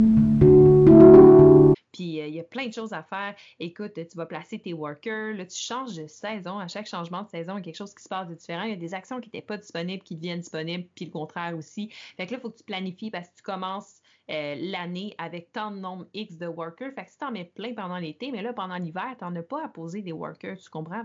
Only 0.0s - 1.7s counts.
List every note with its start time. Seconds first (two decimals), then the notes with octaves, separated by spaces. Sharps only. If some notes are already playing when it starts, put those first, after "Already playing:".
Already playing: A3
0.17 D3
0.41 D3 F#4
0.66 D3
0.87 A3 E4
1.00 F#4
1.14 D4 G4
1.39 D3